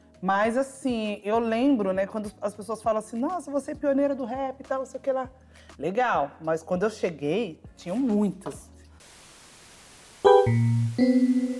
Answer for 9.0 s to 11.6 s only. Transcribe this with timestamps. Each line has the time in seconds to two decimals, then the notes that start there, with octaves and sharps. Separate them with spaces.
10.25 G4 G#4 B4 G5
10.46 A#2
10.98 B3 C4